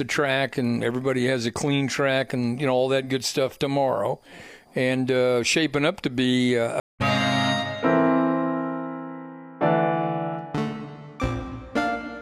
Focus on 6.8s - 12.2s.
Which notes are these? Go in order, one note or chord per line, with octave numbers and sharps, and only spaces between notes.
G#2 C3 C#4 D#5 F5 A#5
E3 C4 E4 A4 A#4
D3 E3 A3 D4 D5
D3 A3
A#1 C4 D6
A#3 D4 F5